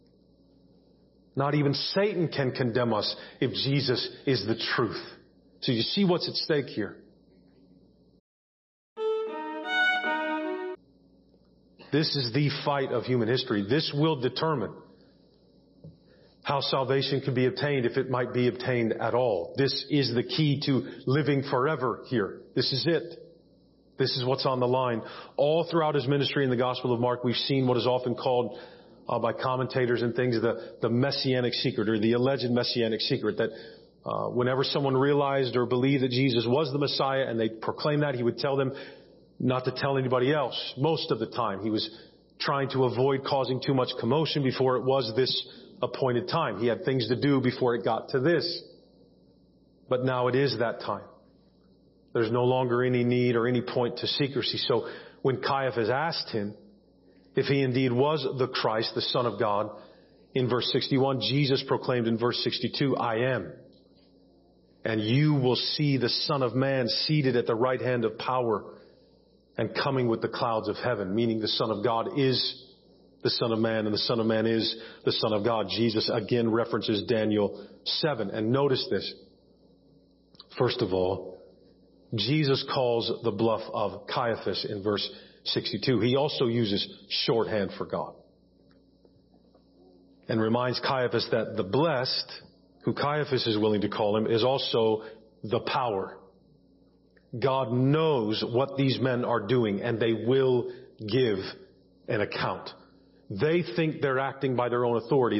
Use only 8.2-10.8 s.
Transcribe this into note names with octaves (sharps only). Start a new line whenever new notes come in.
A4
D#4
F#5
D#4
F#4